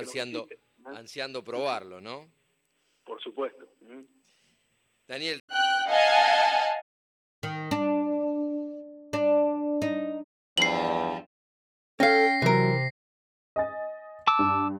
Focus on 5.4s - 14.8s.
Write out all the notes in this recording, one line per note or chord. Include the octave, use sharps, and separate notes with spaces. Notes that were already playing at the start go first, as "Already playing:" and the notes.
G5 F#6
D#5 F5 F#5 G#5 A5
D#3
D4
D4
D#4
E2 G2 F3 C7 F#7
C#4 A4 F5 G5 A#6 C7
C3 E3 F#3 A#4
D#5 G#5 A6
A5 D6 E6
G2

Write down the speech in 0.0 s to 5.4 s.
ansiando, visite, ansiando probarlo, ¿no? Por supuesto. Daniel,